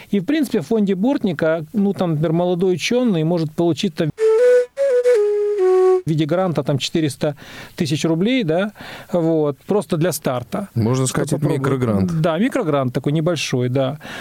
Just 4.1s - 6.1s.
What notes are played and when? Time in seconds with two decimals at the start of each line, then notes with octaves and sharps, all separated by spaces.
4.19 A4
4.39 B4
4.78 C#5
4.90 B4
5.04 B4
5.16 G#4
5.55 G#4
5.59 F#4